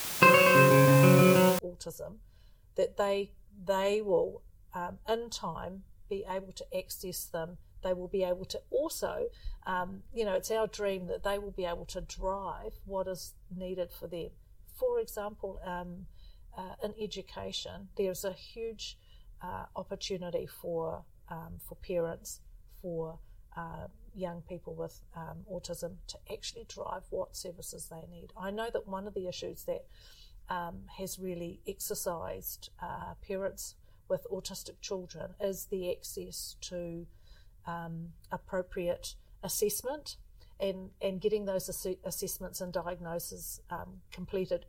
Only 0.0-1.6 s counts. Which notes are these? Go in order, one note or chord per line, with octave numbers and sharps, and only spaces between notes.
F#3 C5
F#3 C#5
C5
C#3
C#3
C#3
F#3
F#3
F#3